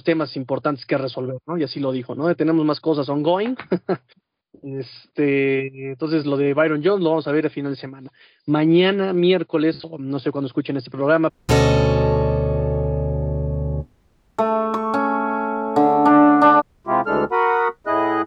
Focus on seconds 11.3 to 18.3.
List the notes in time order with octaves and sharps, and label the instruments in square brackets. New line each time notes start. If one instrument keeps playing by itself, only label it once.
[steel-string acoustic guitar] D2 B2 C#4 A4 D5 D#5
[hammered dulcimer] A3
C#6
C#4
D3
D4
D4
[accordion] C3 G#3 E4 F4 G4
D2 E3 G#3 D4 A4 F6
F#4 A#4 F#5 B5 D#6
A2 E4 G#4 D#5 F#6